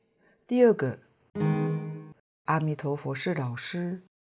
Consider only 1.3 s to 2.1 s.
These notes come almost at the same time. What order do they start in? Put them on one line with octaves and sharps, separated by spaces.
G#3 D#3 B3